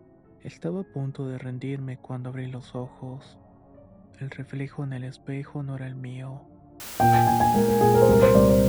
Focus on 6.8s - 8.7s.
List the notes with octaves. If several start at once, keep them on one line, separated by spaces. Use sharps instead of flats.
A#2 G5
G#5
A#2 G#5
G#5
G#3 A#4
A#4
A#2 G#4
A#4
C5
C2 A#4
C5
C2 D5
C5